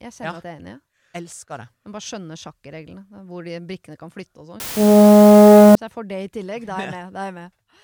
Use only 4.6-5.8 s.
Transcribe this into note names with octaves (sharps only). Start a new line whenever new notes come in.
G#3